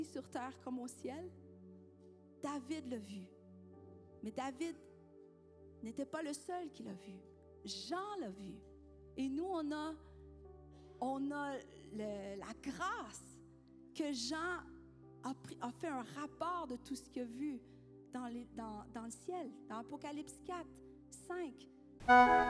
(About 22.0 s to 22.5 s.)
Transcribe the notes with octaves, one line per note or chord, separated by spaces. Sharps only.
B3 F#5
E4 G#4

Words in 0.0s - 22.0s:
sur terre comme au ciel, David l'a vu. Mais David n'était pas le seul qui l'a vu. Jean l'a vu. Et nous, on a, on a la grâce que Jean a, a, fait un rapport de tout ce qu'il a vu dans, le ciel, dans Apocalypse 4, 5.